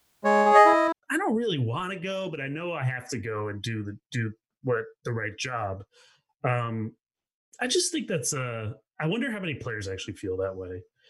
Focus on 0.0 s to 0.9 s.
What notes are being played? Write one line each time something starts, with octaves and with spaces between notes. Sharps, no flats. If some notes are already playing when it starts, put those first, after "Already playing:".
G#3 C#5
G#4
D#5
E4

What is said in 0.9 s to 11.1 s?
I don't really want to go, but I know I have to go and do the do what the right job. Um, I just think that's uh I wonder how many players actually feel that way.